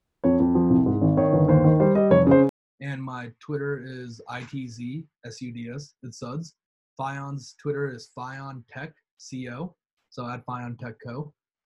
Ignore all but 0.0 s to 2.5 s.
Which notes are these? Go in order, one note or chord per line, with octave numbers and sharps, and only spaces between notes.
F2 C#5
F2
F3
C2
G#2
G#1
D#3 C#5
G1
D#2 C5
D#3
G3 C5
G3 D#5
F1 C#5
C#3 C5